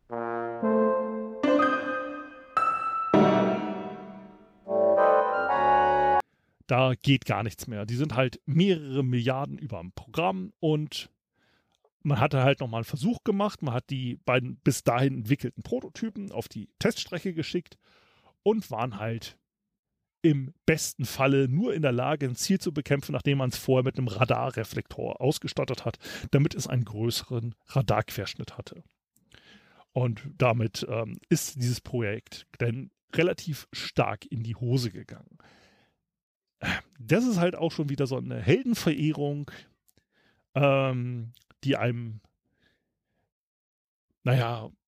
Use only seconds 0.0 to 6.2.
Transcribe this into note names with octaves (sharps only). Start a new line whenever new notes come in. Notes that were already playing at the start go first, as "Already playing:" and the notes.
A#2
A3 C5
D4 C5
D#6 G6
E6
G#2 B2 D#3 G3 A3
A2 G3 A3
A4 B4 C5 D5 D#5 G5
F2 F6
D2 C#5 F#5 G#5 A#5 B5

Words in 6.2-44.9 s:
da geht gar nichts mehr. Die sind halt mehrere Milliarden über dem Programm und man hatte halt nochmal einen Versuch gemacht. Man hat die beiden bis dahin entwickelten Prototypen auf die Teststrecke geschickt und waren halt im besten Falle nur in der Lage, ein Ziel zu bekämpfen, nachdem man es vorher mit einem Radarreflektor ausgestattet hat, damit es einen größeren Radarquerschnitt hatte. Und damit ähm, ist dieses Projekt dann relativ stark in die Hose gegangen. Das ist halt auch schon wieder so eine Heldenverehrung, ähm, die einem, naja,